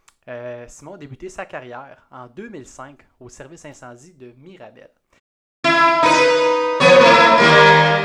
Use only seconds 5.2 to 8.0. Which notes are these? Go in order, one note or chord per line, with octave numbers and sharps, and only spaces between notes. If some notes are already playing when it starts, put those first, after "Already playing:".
E4
D#4 B4
F3 B3 C#5
A3 E4
D#3 G3 A#3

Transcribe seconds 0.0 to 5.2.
Euh, Simon a débuté sa carrière en 2005 au service incendie de Mirabel.